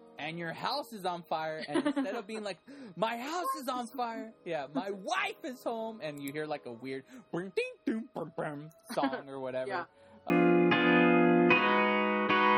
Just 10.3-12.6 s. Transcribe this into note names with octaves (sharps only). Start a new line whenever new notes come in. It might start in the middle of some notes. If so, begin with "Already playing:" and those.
Already playing: F3 B3 D4 F4 G#4
F3 B3 D4 F4 G#4
G#3 D#4 F#4 B4
G#3 D#4 F#4 B4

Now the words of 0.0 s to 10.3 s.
And your house is on fire, and instead of being like, "My house is on fire," yeah, my wife is home, and you hear like a weird "bring ding doom brum brum" song or whatever. Yeah.